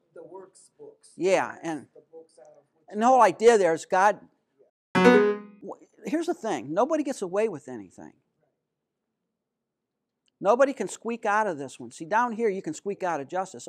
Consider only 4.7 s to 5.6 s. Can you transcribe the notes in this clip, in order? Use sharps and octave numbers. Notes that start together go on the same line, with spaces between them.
F#3
B3
G#3